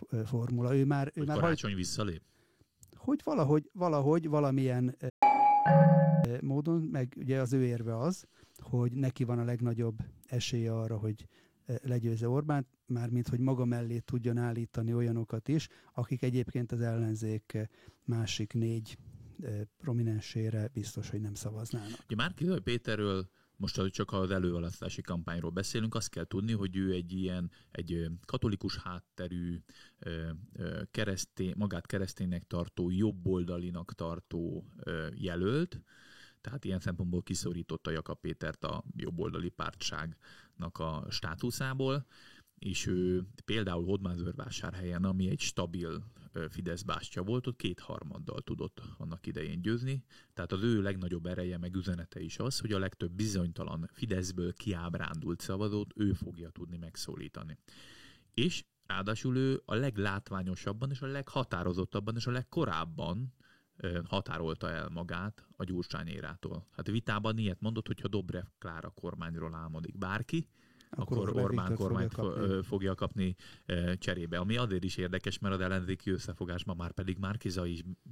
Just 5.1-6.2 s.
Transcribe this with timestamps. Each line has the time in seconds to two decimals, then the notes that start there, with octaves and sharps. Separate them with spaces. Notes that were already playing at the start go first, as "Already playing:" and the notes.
5.22 G#5
5.66 D#3 F3 C#5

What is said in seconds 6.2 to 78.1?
módon, meg ugye az ő érve az, hogy neki van a legnagyobb esélye arra, hogy legyőzze Orbánt, mármint hogy maga mellé tudjon állítani olyanokat is, akik egyébként az ellenzék másik négy prominensére biztos, hogy nem szavaznának. Ugye Márki Péterről most csak az előválasztási kampányról beszélünk, azt kell tudni, hogy ő egy ilyen, egy katolikus hátterű, keresztény, magát kereszténynek tartó, jobboldalinak tartó jelölt, tehát ilyen szempontból kiszorította Jakab Pétert a jobboldali pártságnak a státuszából, és ő például Hodmázőrvásárhelyen, ami egy stabil Fidesz bástya volt, ott kétharmaddal tudott annak idején győzni. Tehát az ő legnagyobb ereje meg üzenete is az, hogy a legtöbb bizonytalan Fideszből kiábrándult szavazót ő fogja tudni megszólítani. És ráadásul ő a leglátványosabban és a leghatározottabban és a legkorábban határolta el magát a gyurcsányérától. Hát vitában ilyet mondott, hogyha Dobrev Klára kormányról álmodik bárki, akkor, akkor Orbán kormányt fogja kapni. fogja kapni cserébe. Ami azért is érdekes, mert az ellenzéki összefogásban már pedig Márkiza is